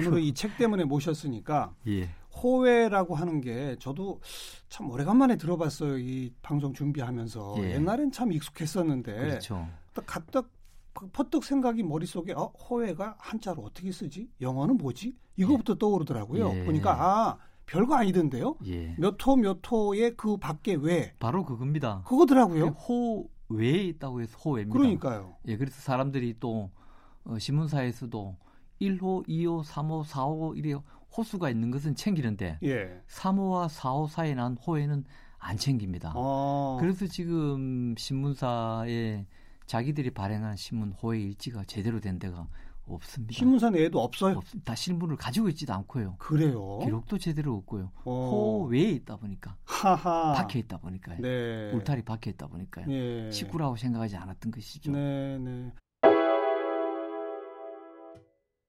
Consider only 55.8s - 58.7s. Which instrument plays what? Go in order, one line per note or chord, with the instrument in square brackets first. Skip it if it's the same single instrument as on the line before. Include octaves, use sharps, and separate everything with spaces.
[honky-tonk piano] E4 G4 G#4 B4 C#5 E5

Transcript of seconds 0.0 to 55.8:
오늘은 이 책 때문에 모셨으니까 예, 호외라고 하는 게 저도 참 오래간만에 들어봤어요. 이 방송 준비하면서 예. 옛날엔 참 익숙했었는데 그렇죠. 딱 갑작 퍼뜩 생각이 머릿속에 어, 호외가 한자로 어떻게 쓰지? 영어는 뭐지? 이거부터 떠오르더라고요. 예. 보니까 아 별거 아니던데요. 예, 몇호 몇 호의 그 밖에 왜 바로 그겁니다. 그거더라고요. 호 외에 있다고 해서 호외입니다. 그러니까요. 예, 그래서 사람들이 또 어, 신문사에서도 1호, 2호, 3호, 4호 이래 호수가 있는 것은 챙기는데 예. 3호와 4호 사이에 난 호에는 안 챙깁니다. 어. 그래서 지금 신문사에 자기들이 발행한 신문 호의 일지가 제대로 된 데가 없습니다. 신문사 내에도 없어요. 없, 다 신문을 가지고 있지도 않고요. 그래요. 기록도 제대로 없고요. 어. 호 외에 있다 보니까 하하. 박혀 있다 보니까요. 네. 울타리 박혀 있다 보니까요. 예. 식구라고 생각하지 않았던 것이죠. 네, 네.